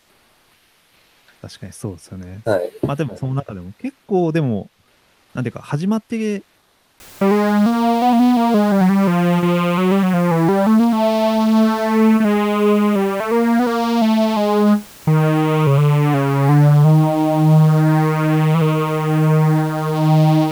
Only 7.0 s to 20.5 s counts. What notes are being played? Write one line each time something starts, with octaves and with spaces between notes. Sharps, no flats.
G3
G#3
A#3
B3
A#3
B3
A#3
G#3
G3
F#3
G3
F3
F3
F#3
G3
F#3
F3
E3
G3
A3
A#3
A3
A3
G#3
G3
A3
A#3
B3
A#3
A3
G#3
D#3
C#3
D3
C#3
D3
D#3
E3
D#3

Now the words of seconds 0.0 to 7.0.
確かにそうですよね。はい。まあでもその中でも結構でも、なんていうか始まって